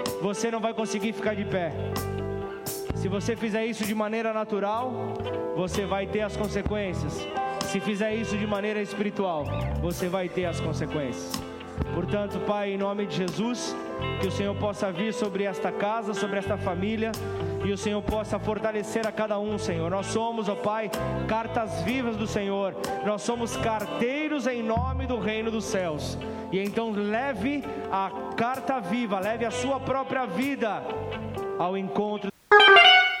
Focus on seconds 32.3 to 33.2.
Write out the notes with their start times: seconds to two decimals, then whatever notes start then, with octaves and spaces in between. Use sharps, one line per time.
32.51 G#4
32.60 G5
32.68 G4
32.76 F5
32.84 F#5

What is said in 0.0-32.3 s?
você não vai conseguir ficar de pé. Se você fizer isso de maneira natural, você vai ter as consequências. Se fizer isso de maneira espiritual, você vai ter as consequências. Portanto, Pai, em nome de Jesus, que o Senhor possa vir sobre esta casa, sobre esta família e o Senhor possa fortalecer a cada um, Senhor. Nós somos, ó Pai, cartas vivas do Senhor, nós somos carteiros em nome do reino dos céus. E então leve a carta viva, leve a sua própria vida ao encontro